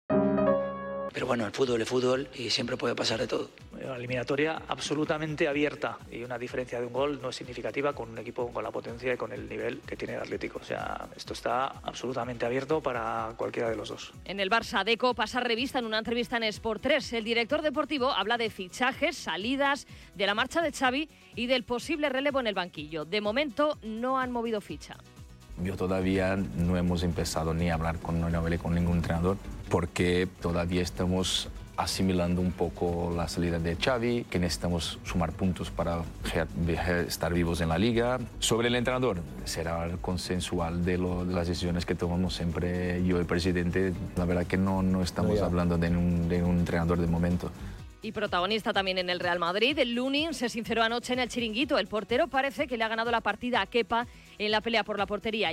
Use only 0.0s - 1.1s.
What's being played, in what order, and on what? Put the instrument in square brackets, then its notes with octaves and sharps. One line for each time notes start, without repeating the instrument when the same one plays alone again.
[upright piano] C#2 C#3 G3 D#5
D#5
C#5